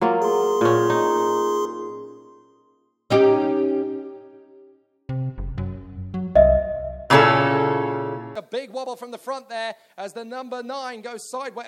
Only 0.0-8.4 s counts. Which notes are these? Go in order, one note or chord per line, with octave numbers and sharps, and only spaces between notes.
F#3 A#3 F4
G#4 C6
A#2 C#4
D#4
C#4 D#4 G4
C3
F#1
F#2
F#3
C2 D#5 E5
A#2 C#3 A3 C#4 E4 A4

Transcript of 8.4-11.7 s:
A big wobble from the front there as the number nine goes sideways.